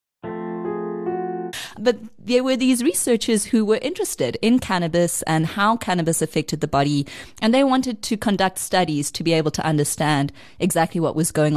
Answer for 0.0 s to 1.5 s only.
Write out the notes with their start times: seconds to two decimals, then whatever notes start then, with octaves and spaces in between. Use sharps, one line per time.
0.23 F3 A3 C4 A4
0.65 G#4
1.06 F#4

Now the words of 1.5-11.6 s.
But there were these researchers who were interested in cannabis and how cannabis affected the body. And they wanted to conduct studies to be able to understand exactly what was going